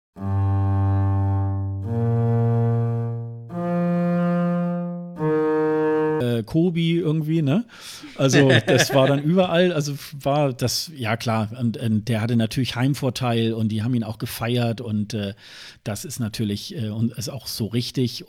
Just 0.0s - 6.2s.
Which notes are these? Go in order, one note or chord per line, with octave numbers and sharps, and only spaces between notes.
G2
A#2
F3
D#3